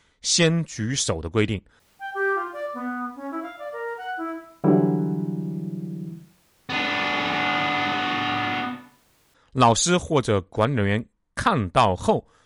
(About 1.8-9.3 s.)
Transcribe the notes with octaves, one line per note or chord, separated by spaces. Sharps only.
G5
G4
F4
D5
B3
C#4
E4
F5
D5
A#4
F#5
E4
D3 E3 F#3 G3 E4
B3 D4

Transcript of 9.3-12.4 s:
老师或者管理人员看到后，